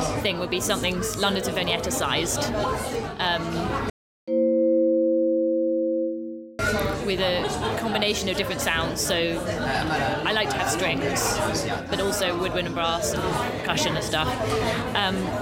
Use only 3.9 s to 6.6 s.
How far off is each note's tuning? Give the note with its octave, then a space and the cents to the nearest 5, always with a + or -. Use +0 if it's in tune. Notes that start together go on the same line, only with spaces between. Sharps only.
A#3 +0 E4 +5 C5 +0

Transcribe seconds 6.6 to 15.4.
with a combination of different sounds. So I like to have strings, but also woodwind and brass and percussion and stuff. Um,